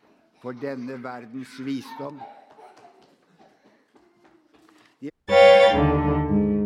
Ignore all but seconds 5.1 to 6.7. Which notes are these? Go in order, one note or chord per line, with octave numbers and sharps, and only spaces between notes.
B4 C#5 F5 G5 A6
D#2 D3
G#2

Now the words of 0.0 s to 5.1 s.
for denne verdens visdom. Det